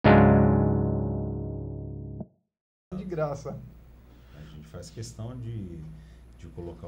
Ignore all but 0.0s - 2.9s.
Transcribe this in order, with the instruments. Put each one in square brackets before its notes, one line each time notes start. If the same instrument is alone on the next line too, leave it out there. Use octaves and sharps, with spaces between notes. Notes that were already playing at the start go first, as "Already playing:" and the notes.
[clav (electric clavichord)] C#2 G#2 F#3 G#3 D4 F5